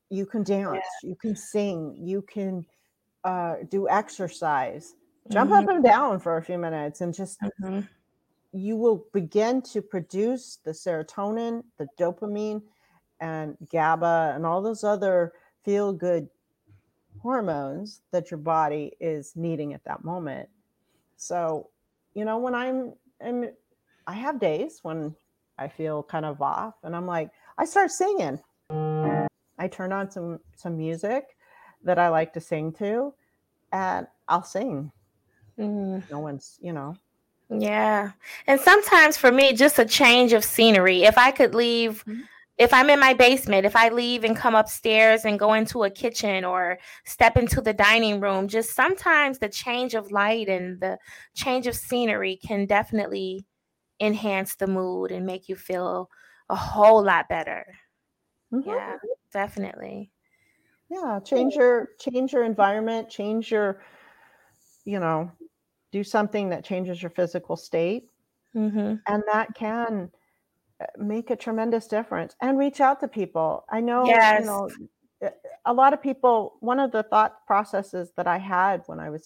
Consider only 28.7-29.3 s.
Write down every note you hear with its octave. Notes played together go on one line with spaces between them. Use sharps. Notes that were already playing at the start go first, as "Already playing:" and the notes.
Already playing: D#3
D3 G#3 D4 F4